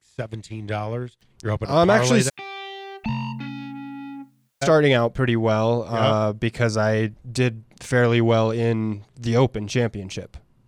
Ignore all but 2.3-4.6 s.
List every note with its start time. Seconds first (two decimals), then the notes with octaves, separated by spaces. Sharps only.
2.39 G4
3.06 C3 A3 A5 A#5
3.40 C#4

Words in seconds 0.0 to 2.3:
seventeen dollars? You're hoping to I'm actually that?